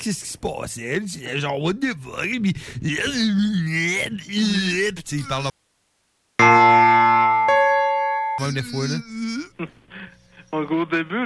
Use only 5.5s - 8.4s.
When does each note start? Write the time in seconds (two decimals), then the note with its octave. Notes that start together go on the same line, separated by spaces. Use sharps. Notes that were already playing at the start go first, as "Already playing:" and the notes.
6.39 A#2 A5 C7
7.48 C#5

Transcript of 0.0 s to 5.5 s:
qu'est-ce qui se passait. Puis j'étais genre, what the fuck? Puis, puis tu sais, il parle de